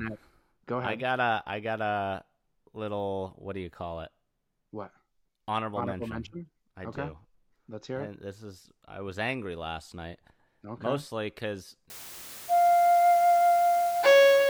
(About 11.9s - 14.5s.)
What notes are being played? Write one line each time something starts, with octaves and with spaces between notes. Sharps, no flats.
F5
C#5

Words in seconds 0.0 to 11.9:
NFL. Go ahead. I got a I got a little what do you call it what? honorable, Honorable mention. mention? I Okay. do. Let's hear it. And this is I was angry last night. Okay. mostly because